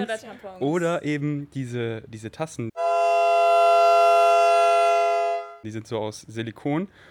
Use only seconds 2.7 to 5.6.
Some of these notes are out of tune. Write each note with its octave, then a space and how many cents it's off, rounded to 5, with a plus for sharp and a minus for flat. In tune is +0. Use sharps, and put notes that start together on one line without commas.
G#4 +0 B4 +45 F5 -40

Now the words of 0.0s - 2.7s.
Binden oder Tampons. Oder eben diese, diese Tassen,